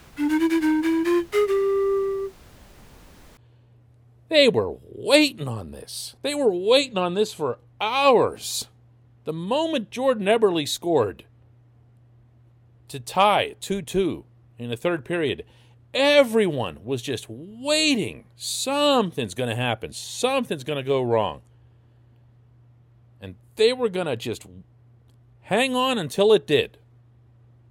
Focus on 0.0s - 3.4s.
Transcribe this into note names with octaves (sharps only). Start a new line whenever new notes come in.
D4
D#4
E4
E4
D#4
E4
F4
G#4
G4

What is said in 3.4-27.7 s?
They were waiting on this. They were waiting on this for hours. The moment Jordan Eberle scored to tie 2 2 in the third period, Everyone was just waiting. Something's going to happen. Something's going to go wrong. And they were going to just hang on until it did.